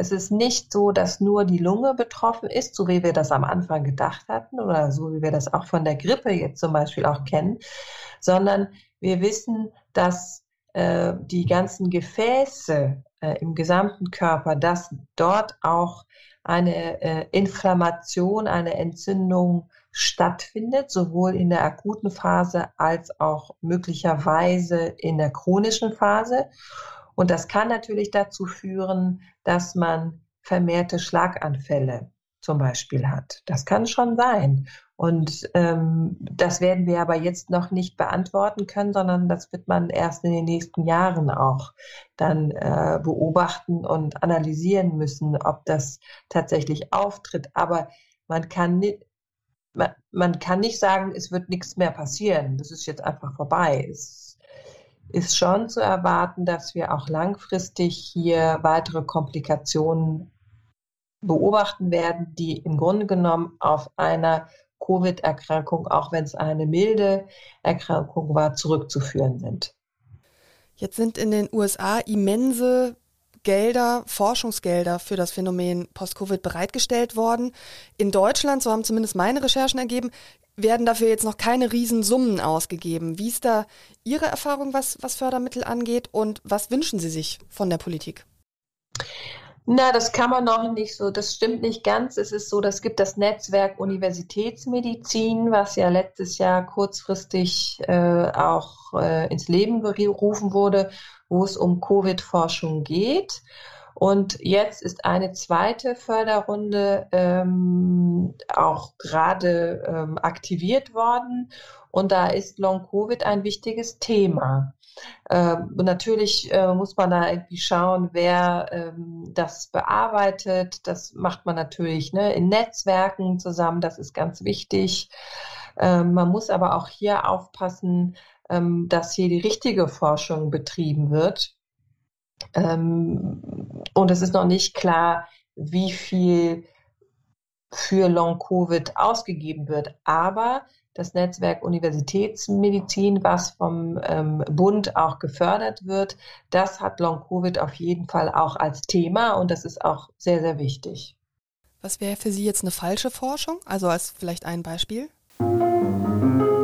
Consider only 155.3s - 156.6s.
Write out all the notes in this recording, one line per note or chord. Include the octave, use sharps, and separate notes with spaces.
A#2
F4
G2
G#2
C3
G#4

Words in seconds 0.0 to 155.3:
Es ist nicht so, dass nur die Lunge betroffen ist, so wie wir das am Anfang gedacht hatten oder so wie wir das auch von der Grippe jetzt zum Beispiel auch kennen, sondern wir wissen, dass äh, die ganzen Gefäße äh, im gesamten Körper, dass dort auch eine äh, Inflammation, eine Entzündung stattfindet, sowohl in der akuten Phase als auch möglicherweise in der chronischen Phase. Und das kann natürlich dazu führen, dass man vermehrte Schlaganfälle zum Beispiel hat. Das kann schon sein. Und ähm, das werden wir aber jetzt noch nicht beantworten können, sondern das wird man erst in den nächsten Jahren auch dann äh, beobachten und analysieren müssen, ob das tatsächlich auftritt. Aber man kann nicht, man, man kann nicht sagen, es wird nichts mehr passieren. Das ist jetzt einfach vorbei. Es, ist schon zu erwarten, dass wir auch langfristig hier weitere Komplikationen beobachten werden, die im Grunde genommen auf einer Covid-Erkrankung, auch wenn es eine milde Erkrankung war, zurückzuführen sind. Jetzt sind in den USA immense Gelder, Forschungsgelder für das Phänomen Post-Covid bereitgestellt worden. In Deutschland, so haben zumindest meine Recherchen ergeben, werden dafür jetzt noch keine Riesensummen ausgegeben. Wie ist da Ihre Erfahrung, was, was Fördermittel angeht und was wünschen Sie sich von der Politik? Na, das kann man noch nicht so. Das stimmt nicht ganz. Es ist so, es gibt das Netzwerk Universitätsmedizin, was ja letztes Jahr kurzfristig äh, auch äh, ins Leben gerufen wurde, wo es um Covid-Forschung geht. Und jetzt ist eine zweite Förderrunde ähm, auch gerade ähm, aktiviert worden. Und da ist Long-Covid ein wichtiges Thema. Ähm, natürlich äh, muss man da irgendwie schauen, wer ähm, das bearbeitet. Das macht man natürlich ne, in Netzwerken zusammen. Das ist ganz wichtig. Ähm, man muss aber auch hier aufpassen, ähm, dass hier die richtige Forschung betrieben wird und es ist noch nicht klar, wie viel für Long-Covid ausgegeben wird. Aber das Netzwerk Universitätsmedizin, was vom ähm, Bund auch gefördert wird, das hat Long-Covid auf jeden Fall auch als Thema und das ist auch sehr, sehr wichtig. Was wäre für Sie jetzt eine falsche Forschung? Also als vielleicht ein Beispiel?